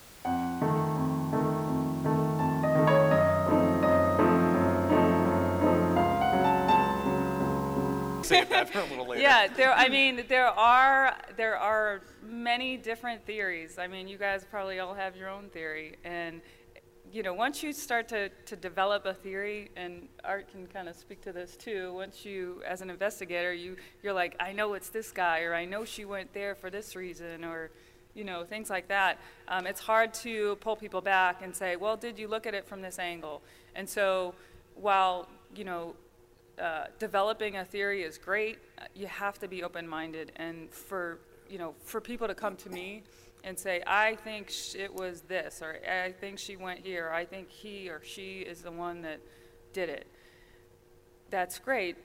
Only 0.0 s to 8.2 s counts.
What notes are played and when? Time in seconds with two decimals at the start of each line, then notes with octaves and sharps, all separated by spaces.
0.25 F2 F#5
0.61 D#3 A3
0.96 F2
1.33 D#3 A3
1.68 F2
2.04 D#3 A3
2.39 F2 A5
2.63 D#5
2.75 D#3 A3
2.87 C#5
3.11 F#2 D#5
3.46 F3 A3 C4 D#4
3.83 F#2 D#5
4.19 F3 A3 C4 D#4
4.54 F#2
4.90 F3 A3 C4 D#4
5.25 F#2
5.61 F3 A3 C4 D#4
5.96 C#2 F5
6.21 F#5
6.33 C#3 F#3
6.44 A5
6.68 C#2 A5
7.05 C#3 F#3
7.40 C#2
7.76 C#3 F#3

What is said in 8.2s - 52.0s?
saved that for a little later. Yeah, there. I mean, there are there are many different theories. I mean, you guys probably all have your own theory, and you know, once you start to, to develop a theory, and Art can kind of speak to this too. Once you, as an investigator, you you're like, I know it's this guy, or I know she went there for this reason, or you know, things like that. Um, it's hard to pull people back and say, well, did you look at it from this angle? And so, while you know, uh, developing a theory is great, you have to be open-minded, and for you know, for people to come to me and say, I think it was this, or I think she went here, or I think he or she is the one that did it. That's great,